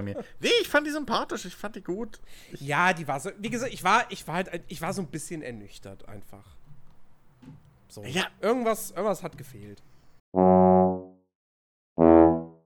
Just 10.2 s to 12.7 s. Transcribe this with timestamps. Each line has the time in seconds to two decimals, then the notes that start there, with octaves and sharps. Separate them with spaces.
10.36 F#2
11.99 E2